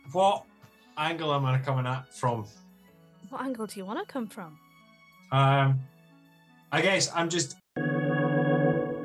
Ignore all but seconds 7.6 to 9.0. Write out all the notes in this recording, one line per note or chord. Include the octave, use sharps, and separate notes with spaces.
D3 E3 B3 C#5